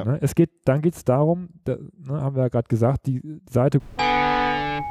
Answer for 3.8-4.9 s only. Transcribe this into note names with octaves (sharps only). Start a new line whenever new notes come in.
D3 B3 G#5 C#7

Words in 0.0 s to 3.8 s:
Ne? Es geht, dann geht es darum, da, ne, haben wir ja gerade gesagt, die Seite